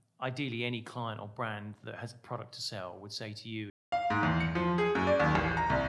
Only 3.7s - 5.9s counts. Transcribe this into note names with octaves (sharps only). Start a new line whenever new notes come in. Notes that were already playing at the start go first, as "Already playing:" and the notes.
F5
G#2
E2
C#7
F3
G#4
F#2
D5
D#2
A1
A#5
C2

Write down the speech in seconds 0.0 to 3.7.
ideally, any client or brand that has a product to sell would say to you